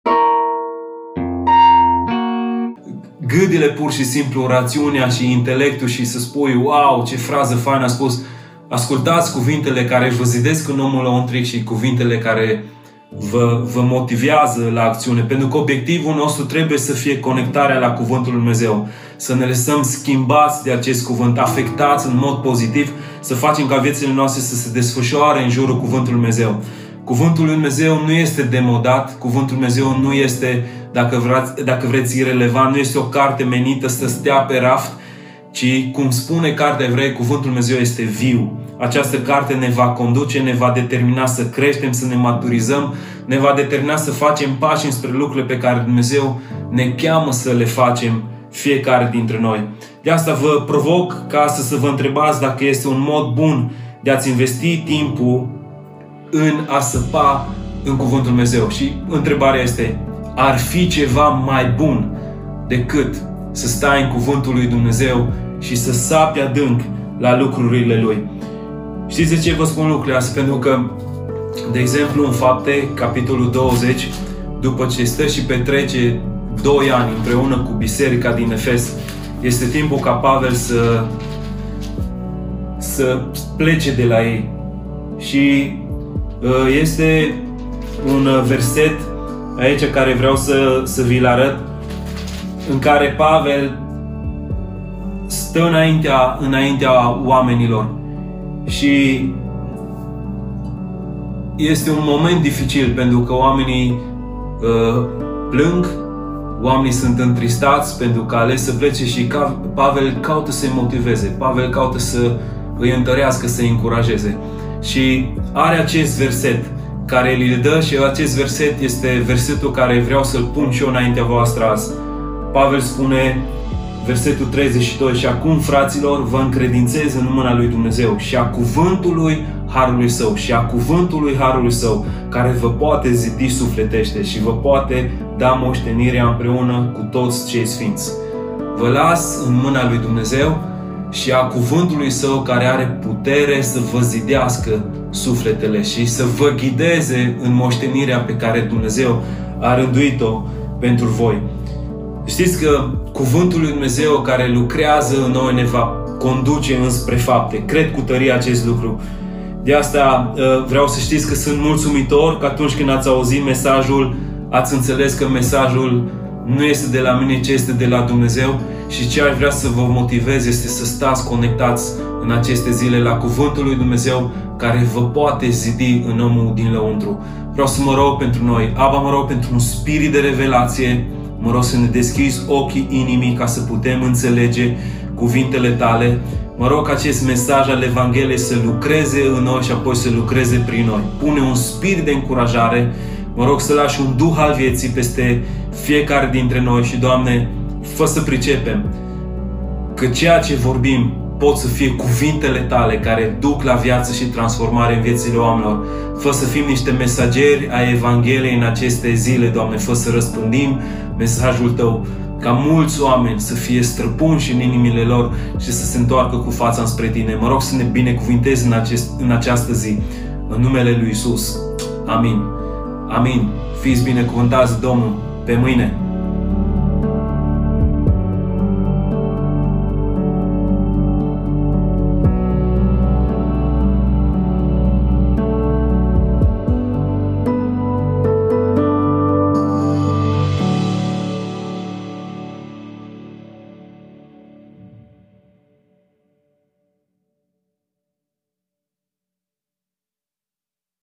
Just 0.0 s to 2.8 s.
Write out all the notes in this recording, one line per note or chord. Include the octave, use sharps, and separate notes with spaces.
E4 A#4 C#6
F2
A#5
A#3 F#4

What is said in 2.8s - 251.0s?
gâdile pur și simplu rațiunea și intelectul și să spui, wow, ce frază faină a spus. Ascultați cuvintele care vă zidesc în omul lăuntric și cuvintele care vă, vă motivează la acțiune. Pentru că obiectivul nostru trebuie să fie conectarea la Cuvântul Lui Dumnezeu. Să ne lăsăm schimbați de acest cuvânt, afectați în mod pozitiv, să facem ca viețile noastre să se desfășoare în jurul Cuvântului Lui Dumnezeu. Cuvântul Lui Dumnezeu nu este demodat, Cuvântul Lui Dumnezeu nu este, dacă vreți, dacă vreți, irrelevant, nu este o carte menită să stea pe raft, ci, cum spune cartea evrei, Cuvântul Lui Dumnezeu este viu. Această carte ne va conduce, ne va determina să creștem, să ne maturizăm, ne va determina să facem pași înspre lucrurile pe care Dumnezeu ne cheamă să le facem fiecare dintre noi. De asta vă provoc ca să, să vă întrebați dacă este un mod bun de a-ți investi timpul în a săpa în Cuvântul Dumnezeu. Și întrebarea este, ar fi ceva mai bun decât să stai în cuvântul lui Dumnezeu și să sapi adânc la lucrurile Lui. Știți de ce vă spun lucrurile astea? Pentru că, de exemplu, în fapte, capitolul 20, după ce stă și petrece doi ani împreună cu biserica din Efes, este timpul ca Pavel să, să plece de la ei. Și uh, este un verset aici care vreau să, să vi-l arăt, în care Pavel stă înaintea, înaintea oamenilor și este un moment dificil pentru că oamenii uh, plâng, oamenii sunt întristați pentru că ales să plece și Pavel caută să-i motiveze, Pavel caută să îi întărească, să-i încurajeze. Și are acest verset care îl dă și acest verset este versetul care vreau să-l pun și eu înaintea voastră azi. Pavel spune, versetul 32, și acum, fraților, vă încredințez în mâna lui Dumnezeu și a cuvântului Harului Său și a cuvântului Harului Său, care vă poate zidi sufletește și vă poate da moștenirea împreună cu toți cei sfinți. Vă las în mâna lui Dumnezeu și a cuvântului Său care are putere să vă zidească sufletele și să vă ghideze în moștenirea pe care Dumnezeu a rânduit-o pentru voi. Știți că cuvântul lui Dumnezeu care lucrează în noi ne va conduce înspre fapte. Cred cu tărie acest lucru. De asta uh, vreau să știți că sunt mulțumitor că atunci când ați auzit mesajul, ați înțeles că mesajul nu este de la mine, ci este de la Dumnezeu și ce aș vrea să vă motivez este să stați conectați în aceste zile la Cuvântul lui Dumnezeu care vă poate zidi în omul din lăuntru. Vreau să mă rog pentru noi, Aba mă rog pentru un spirit de revelație, Mă rog să ne deschizi ochii inimii ca să putem înțelege cuvintele tale. Mă rog ca acest mesaj al Evangheliei să lucreze în noi și apoi să lucreze prin noi. Pune un spirit de încurajare. Mă rog să lași un duh al vieții peste fiecare dintre noi și, Doamne, fă să pricepem că ceea ce vorbim pot să fie cuvintele tale care duc la viață și transformare în viețile oamenilor. Fă să fim niște mesageri a Evangheliei în aceste zile, Doamne. Fă să răspândim mesajul Tău ca mulți oameni să fie străpunși în inimile lor și să se întoarcă cu fața înspre Tine. Mă rog să ne binecuvintezi în, acest, în această zi. În numele Lui Isus. Amin. Amin. Fiți binecuvântați, Domnul, pe mâine.